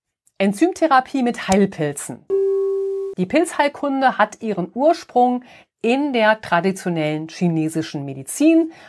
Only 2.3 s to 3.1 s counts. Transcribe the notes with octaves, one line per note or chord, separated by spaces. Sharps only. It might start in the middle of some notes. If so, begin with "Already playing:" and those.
Already playing: G4